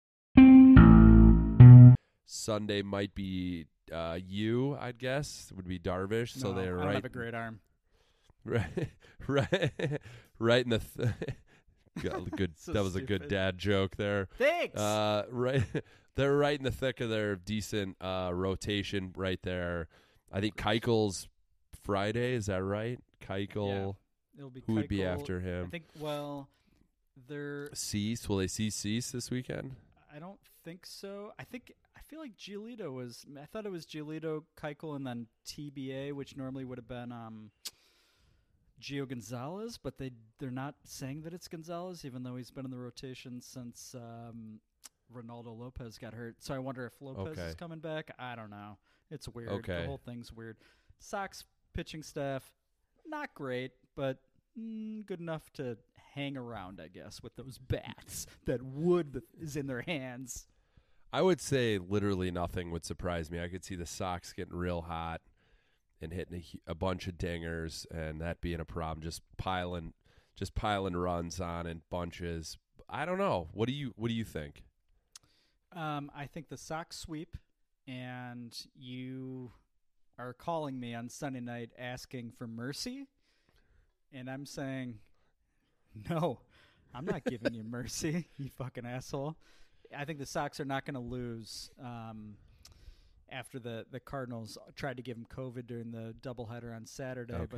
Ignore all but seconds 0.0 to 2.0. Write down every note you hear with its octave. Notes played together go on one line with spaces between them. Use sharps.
C4
A1
B2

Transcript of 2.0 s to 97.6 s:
Sunday might be uh, you, I'd guess. Would be Darvish. so they're right, have a great arm. right, right, right in the. Th- Good. good So that was a good dad joke there. Thanks. Uh, right, they're right in the thick of their decent uh, rotation. Right there, I think Keuchel's Friday. Is that right? Keuchel. It'll be who would be after him? I think. Well, they're. Cease. Will they see Cease this weekend? I don't think so. I think I feel like Giolito was. I thought it was Giolito, Keuchel, and then TBA, which normally would have been um, Gio Gonzalez, but they they're not saying that it's Gonzalez, even though he's been in the rotation since um, Reynaldo Lopez got hurt. So I wonder if Lopez Okay. is coming back. I don't know. It's weird. Okay. The whole thing's weird. Sox pitching staff, not great, but mm, good enough to hang around, I guess, with those bats. That wood that is in their hands. I would say literally nothing would surprise me. I could see the Sox getting real hot and hitting a, a bunch of dingers, and that being a problem. Just piling, just piling runs on in bunches. I don't know. What do you What do you think? Um, I think the Sox sweep, and you are calling me on Sunday night asking for mercy, and I'm saying, no, I'm not giving you mercy, you fucking asshole. I think the Sox are not going to lose. Um, after the, the Cardinals tried to give him COVID during the doubleheader on Saturday, but